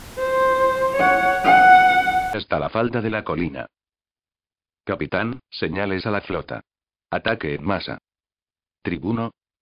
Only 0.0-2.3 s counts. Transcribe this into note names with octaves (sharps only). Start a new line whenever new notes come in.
C5
C#5 F#5
F#5